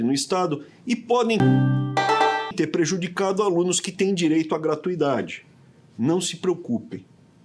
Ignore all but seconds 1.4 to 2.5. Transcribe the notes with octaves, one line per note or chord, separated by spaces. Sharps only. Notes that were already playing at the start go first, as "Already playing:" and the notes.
Already playing: C3 G3 D4 G4
G4
A4
G4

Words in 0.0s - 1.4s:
no estado e podem